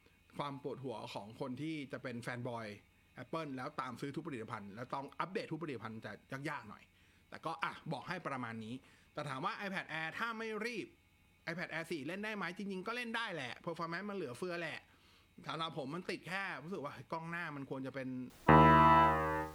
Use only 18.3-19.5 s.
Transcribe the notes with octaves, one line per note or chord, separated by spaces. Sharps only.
D#2 E4